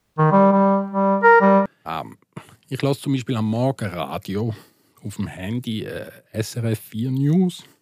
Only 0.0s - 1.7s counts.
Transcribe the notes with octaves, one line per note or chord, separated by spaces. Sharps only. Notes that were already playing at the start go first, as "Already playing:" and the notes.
D#3
G3
G3
G3
A#4
G3